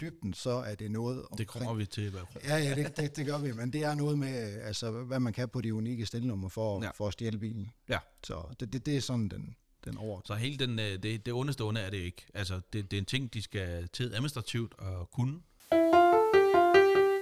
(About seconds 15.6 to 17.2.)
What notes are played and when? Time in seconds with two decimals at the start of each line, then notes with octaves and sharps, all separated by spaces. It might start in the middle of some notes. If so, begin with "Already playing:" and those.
15.72 E4
15.93 F4
16.13 A4
16.33 G4
16.54 F4
16.74 G4
16.95 G4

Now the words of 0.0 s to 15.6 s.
dybden, så er det noget omkring... Det kommer vi til i hvert fald. Ja, ja, det, det, det gør vi, men det er noget med, altså, hvad man kan på de unikke stilnummer for, ja. for at stjæle bilen. Ja. Så det, det, det er sådan den, den over. Så hele den, øh, det, det ondeste onde er det ikke. Altså, det, det er en ting, de skal til administrativt at kunne,